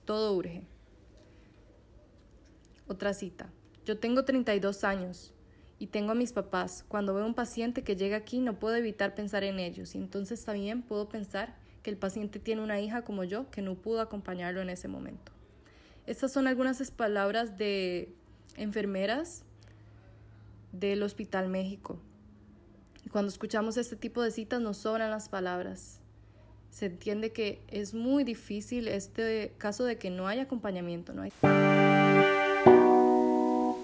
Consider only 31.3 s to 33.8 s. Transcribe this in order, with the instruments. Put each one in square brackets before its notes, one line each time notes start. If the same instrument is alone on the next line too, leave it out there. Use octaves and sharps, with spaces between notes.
[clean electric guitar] D3 G3 [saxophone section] D4 G4
[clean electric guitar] B3 D#4 [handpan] F#4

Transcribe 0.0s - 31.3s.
Todo urge. Otra cita. Yo tengo 32 años y tengo a mis papás. Cuando veo un paciente que llega aquí no puedo evitar pensar en ellos y entonces también puedo pensar que el paciente tiene una hija como yo que no pudo acompañarlo en ese momento. Estas son algunas palabras de enfermeras del Hospital México. cuando escuchamos este tipo de citas nos sobran las palabras. Se entiende que es muy difícil este caso de que no hay acompañamiento, no hay